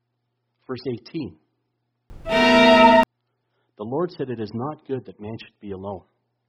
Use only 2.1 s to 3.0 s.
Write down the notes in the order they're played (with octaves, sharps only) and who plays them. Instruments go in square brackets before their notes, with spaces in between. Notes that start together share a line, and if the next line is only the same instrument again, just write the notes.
[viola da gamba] A3 B3 A#4 [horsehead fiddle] E5 A#5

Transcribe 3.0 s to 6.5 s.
the Lord said, It is not good that man should be alone.